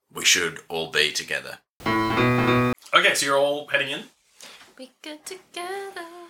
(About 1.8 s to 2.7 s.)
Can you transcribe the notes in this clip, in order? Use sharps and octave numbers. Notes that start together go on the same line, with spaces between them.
A2
A2
B2
A2
B2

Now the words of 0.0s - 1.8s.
We should all be together.